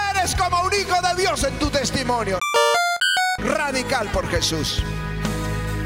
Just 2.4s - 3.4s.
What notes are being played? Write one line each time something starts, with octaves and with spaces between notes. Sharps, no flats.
D6
A#4 D5
F5
F#6 G6
F#5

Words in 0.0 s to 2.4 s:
eres como un hijo de Dios en tu testimonio.